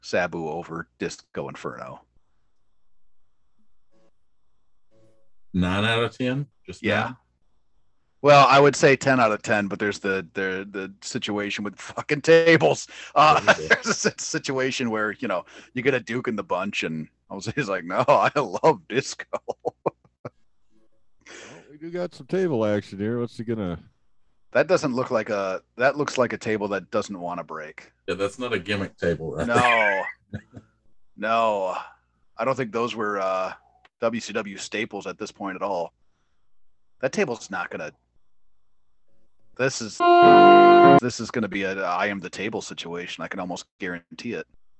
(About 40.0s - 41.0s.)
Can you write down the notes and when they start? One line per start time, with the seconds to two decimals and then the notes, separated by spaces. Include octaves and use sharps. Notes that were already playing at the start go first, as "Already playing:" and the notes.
Already playing: F4
40.22 D3 G3 B3
40.83 C#3 F3